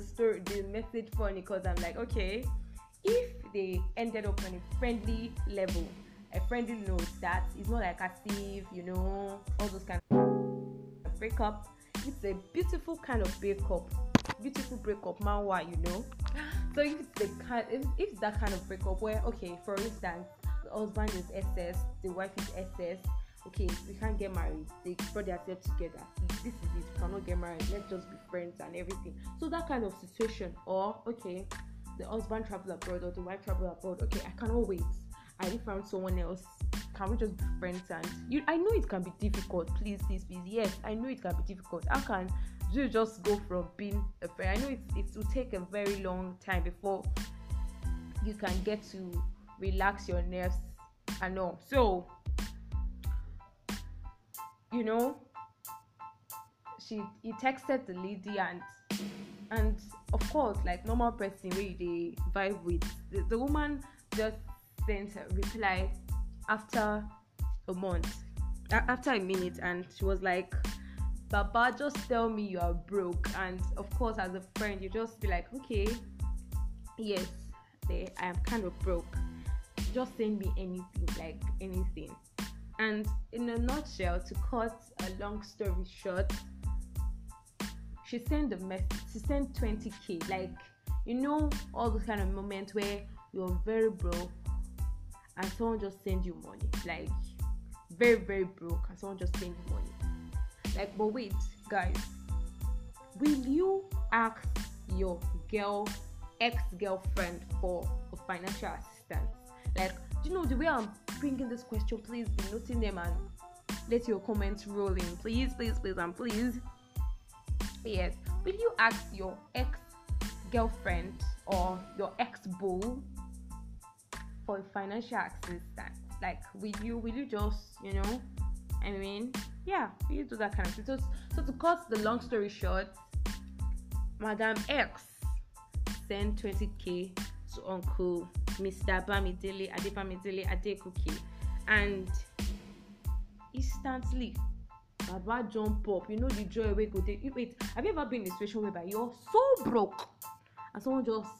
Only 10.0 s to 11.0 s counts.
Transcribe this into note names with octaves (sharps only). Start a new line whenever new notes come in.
C#3 G#3 B3 G4 G#4